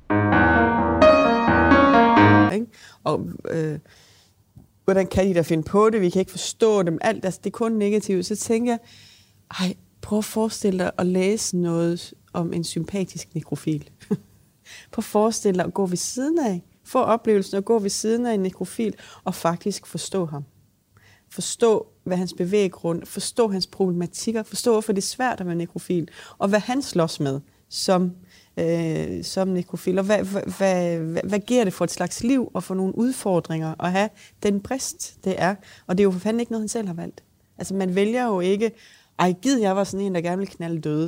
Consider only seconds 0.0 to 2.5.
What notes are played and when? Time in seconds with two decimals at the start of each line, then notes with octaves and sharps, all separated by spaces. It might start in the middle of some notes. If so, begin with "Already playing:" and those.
0.10 G#2
0.32 E2
0.56 A#3
0.78 E2
1.01 C#4 D#5
1.25 A#3
1.48 E2
1.71 C#4
1.93 A#3
2.16 G#2